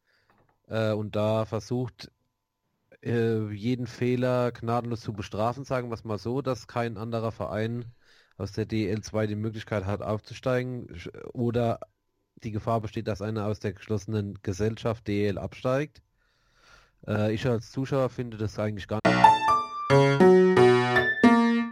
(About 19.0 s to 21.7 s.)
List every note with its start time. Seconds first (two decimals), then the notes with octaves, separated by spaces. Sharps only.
19.05 B1
19.24 A5
19.48 D6
19.90 C#3
20.20 F#3
20.57 B2
20.96 A6
21.24 A#3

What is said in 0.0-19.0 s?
äh, und da versucht, äh, jeden Fehler gnadenlos zu bestrafen, sagen wir es mal so, dass kein anderer Verein aus der DL2 die Möglichkeit hat aufzusteigen oder die Gefahr besteht, dass einer aus der geschlossenen Gesellschaft DL absteigt. Äh, ich als Zuschauer finde das eigentlich gar